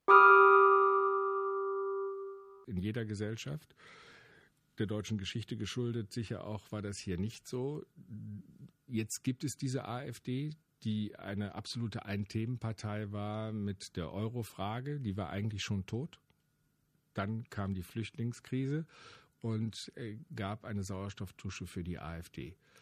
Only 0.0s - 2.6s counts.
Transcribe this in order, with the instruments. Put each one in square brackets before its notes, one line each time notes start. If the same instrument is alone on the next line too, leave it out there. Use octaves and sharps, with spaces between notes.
[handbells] G4 B5 D6 D#6 F6